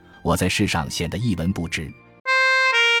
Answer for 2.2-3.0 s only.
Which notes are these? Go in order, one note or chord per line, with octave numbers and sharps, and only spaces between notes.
C5
A#4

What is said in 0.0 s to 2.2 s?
我在世上显得一文不值。